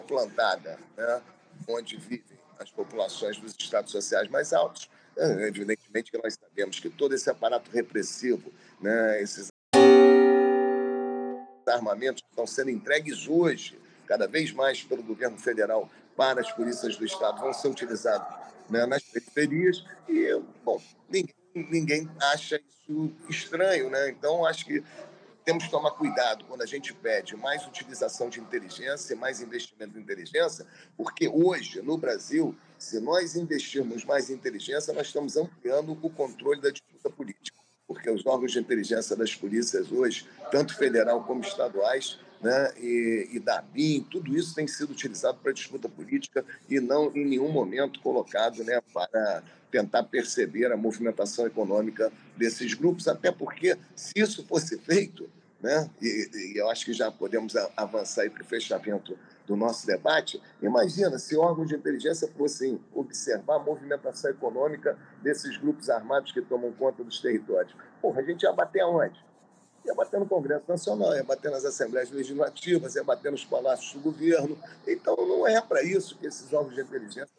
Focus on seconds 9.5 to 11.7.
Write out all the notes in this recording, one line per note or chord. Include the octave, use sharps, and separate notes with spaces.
B3 C#4 G4 A#4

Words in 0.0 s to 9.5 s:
plantada né, onde vivem as populações dos estados sociais mais altos, é, evidentemente que nós sabemos que todo esse aparato repressivo, né, esses